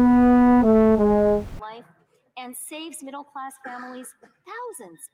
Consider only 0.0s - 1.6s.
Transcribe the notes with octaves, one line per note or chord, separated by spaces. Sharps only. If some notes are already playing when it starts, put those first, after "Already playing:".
Already playing: B3
A3
G#3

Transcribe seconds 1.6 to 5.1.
life and saves middle class families thousands